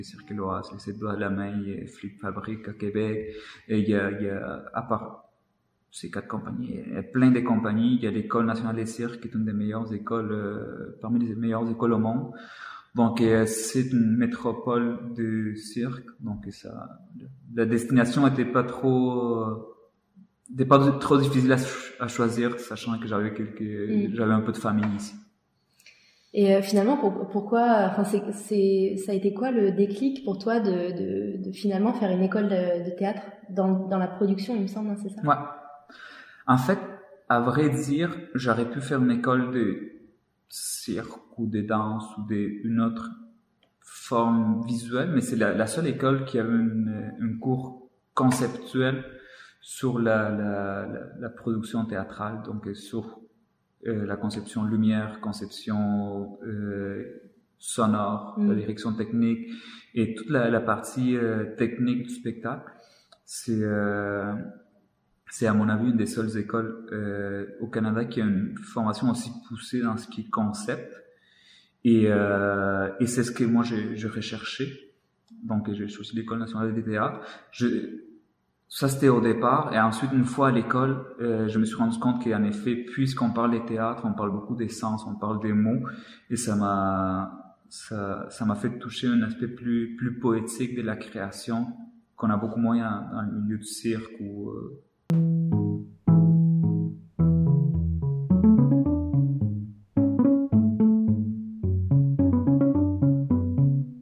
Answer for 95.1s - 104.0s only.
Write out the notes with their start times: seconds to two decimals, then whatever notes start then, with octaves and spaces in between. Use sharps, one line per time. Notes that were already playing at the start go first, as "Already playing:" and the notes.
Already playing: E3
95.52 G#2
96.07 G#2 E3
96.63 G#2
97.19 E2 E3
97.46 C#3
97.74 E2
98.02 C#3
98.30 E2 F#3
98.44 A3
98.58 C#3 B3
98.71 C#4
98.85 E2 D4
99.13 C#3
99.41 G#2
99.97 G#2 C#4
100.19 B3
100.25 C#4
100.52 G#2 A3
100.80 A3
101.08 G#2
101.63 F#2
101.91 C#3
102.19 F#2 C#4
102.33 B3
102.47 C#3 C#4
102.61 C#4
102.74 F#2 D4
103.02 C#3 C#4
103.30 F#2 B3
103.58 C#3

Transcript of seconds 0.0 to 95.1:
cirques l'Oise, les Sept de la Main, il y a Flip Fabrique à Québec. Et il y a, il y a à part ces quatre compagnies, il y a plein de compagnies. Il y a l'École nationale des cirques, qui est une des meilleures écoles, euh, parmi les meilleures écoles au monde. Donc, c'est une métropole de cirque. Donc, ça, la destination n'était pas trop n'était pas trop difficile à, choisir, sachant que j'avais quelques, mm. j'avais un peu de famille ici. Et euh, finalement, pourquoi, enfin, c'est, ça a été quoi le déclic pour toi de, de, de finalement faire une école de, de théâtre dans, dans, la production, il me semble, hein, c'est ça? Ouais. En fait, à vrai dire, j'aurais pu faire une école de cirque ou de danse ou de, une autre forme visuelle, mais c'est la, la seule école qui avait une, une cours conceptuel sur la, la, la, production théâtrale, donc sur euh, la conception lumière, conception euh, sonore, la mm. direction technique et toute la, la partie euh, technique du spectacle. C'est euh, c'est à mon avis une des seules écoles euh, au Canada qui a une formation aussi poussée dans ce qui est concept. Et, et c'est ce que moi j'ai recherché. Donc j'ai choisi l'école nationale des théâtres. Je, ça, c'était au départ. Et ensuite, une fois à l'école, euh, je me suis rendu compte qu'en effet, puisqu'on parle des théâtres, on parle beaucoup des sens, on parle des mots. Et ça m'a, ça, ça m'a fait toucher un aspect plus, plus poétique de la création qu'on a beaucoup moins dans le milieu du cirque ou euh,